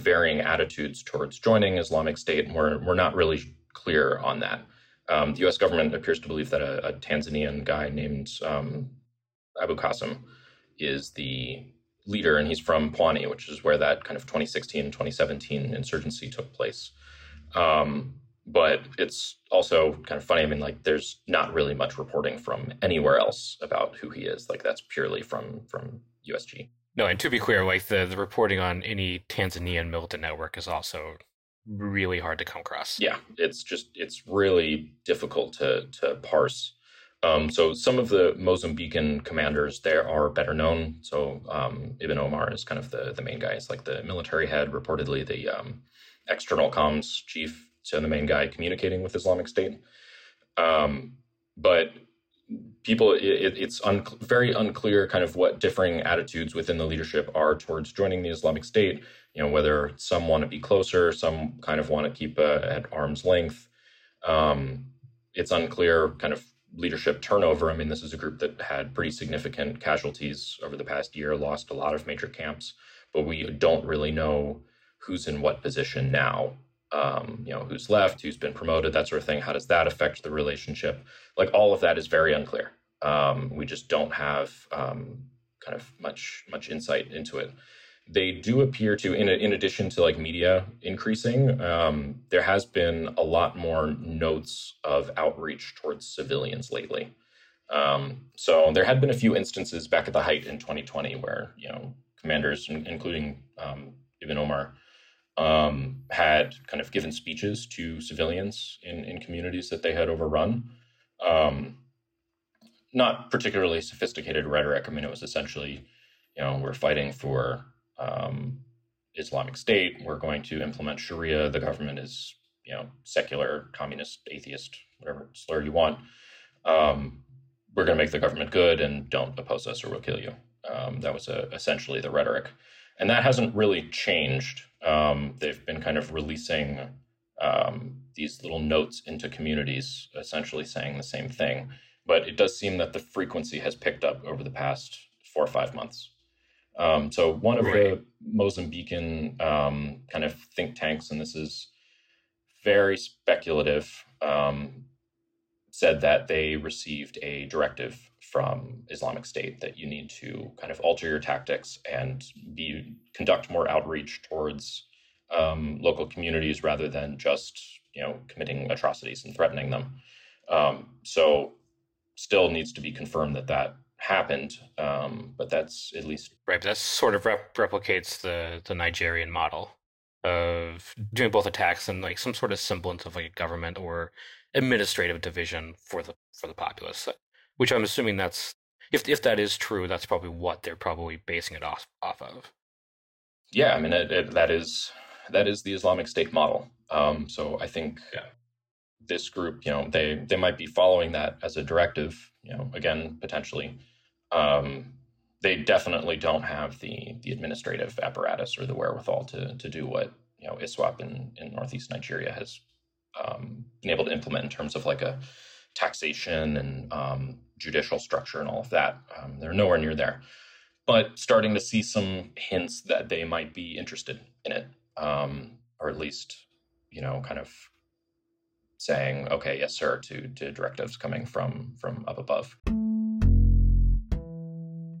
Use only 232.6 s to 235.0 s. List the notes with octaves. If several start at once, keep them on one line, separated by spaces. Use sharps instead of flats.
A3
F1
E3